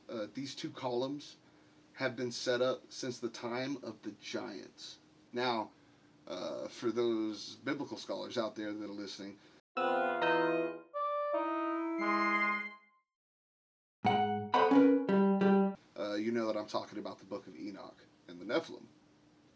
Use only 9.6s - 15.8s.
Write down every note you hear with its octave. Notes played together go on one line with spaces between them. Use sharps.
E2 B3 C4 F4 E6
E3 D#5 A#5 E6 G6
D5
D#4 E4
G#3 C6
G#2 F#5
A4 C5 C#5 D#5 F#5 B5
C#4 A#4 B4
G3
G3 G4